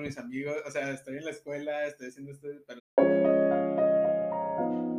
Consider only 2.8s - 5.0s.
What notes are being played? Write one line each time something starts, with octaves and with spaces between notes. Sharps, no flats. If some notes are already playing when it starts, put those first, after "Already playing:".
F3 G#3 C#4 C#5
D#5
F5
D#5
D#5
A#5
F3 B3 D#4 F5